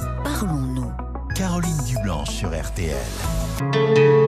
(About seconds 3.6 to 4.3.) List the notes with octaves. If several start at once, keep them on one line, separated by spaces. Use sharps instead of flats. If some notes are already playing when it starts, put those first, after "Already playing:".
Already playing: C#3 F3
A3
C#3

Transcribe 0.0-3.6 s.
Parlons-nous. Caroline Dublanche sur RTL.